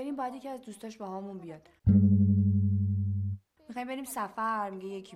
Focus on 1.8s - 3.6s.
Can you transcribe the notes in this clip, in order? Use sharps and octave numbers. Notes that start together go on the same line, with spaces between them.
G2 G3 G#3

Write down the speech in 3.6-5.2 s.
می‌خوایم بریم سفر میگه یکی